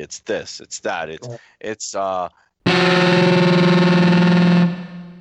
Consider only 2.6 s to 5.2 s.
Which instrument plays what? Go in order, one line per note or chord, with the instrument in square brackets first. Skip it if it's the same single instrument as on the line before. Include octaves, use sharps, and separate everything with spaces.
[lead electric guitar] F3 F#4